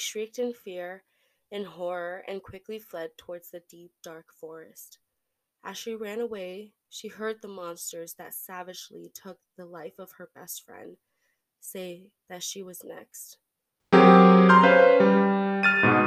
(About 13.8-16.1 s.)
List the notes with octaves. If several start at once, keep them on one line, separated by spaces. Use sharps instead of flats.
F#3 C4 G4 G#4 A#4
A#5 C6 F6 G6
C#4 B4 C5 F5
G3
F6 A6 D#7
G#2 B2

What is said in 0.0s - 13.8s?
shrieked in fear and horror and quickly fled towards the deep, dark forest. As she ran away, she heard the monsters that savagely took the life of her best friend say that she was next.